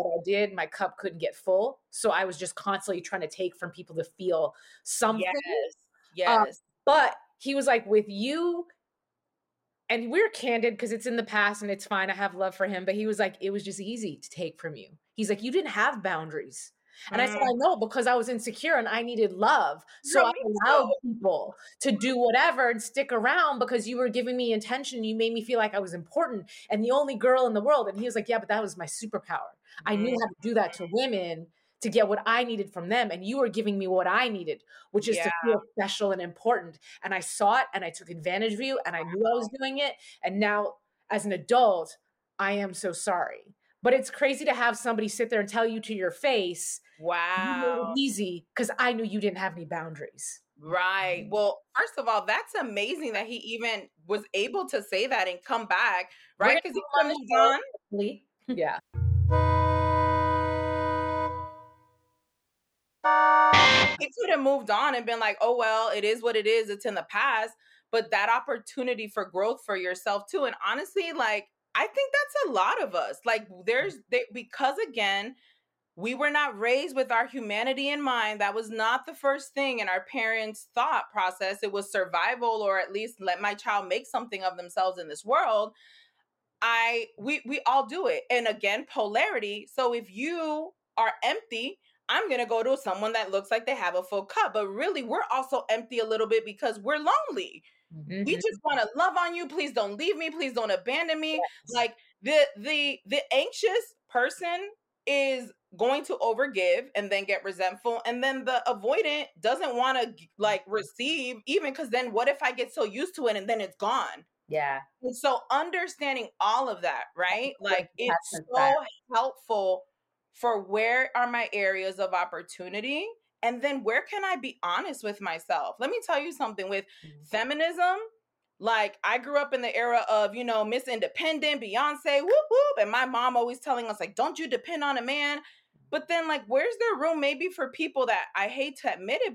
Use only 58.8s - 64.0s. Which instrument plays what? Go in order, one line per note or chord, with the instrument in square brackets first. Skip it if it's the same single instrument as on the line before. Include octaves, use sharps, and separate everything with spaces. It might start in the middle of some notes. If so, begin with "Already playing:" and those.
[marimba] F2 A#2 C#3
[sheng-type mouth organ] D#4 B4
[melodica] D#4 D5 F#5
[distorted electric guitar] G2 C4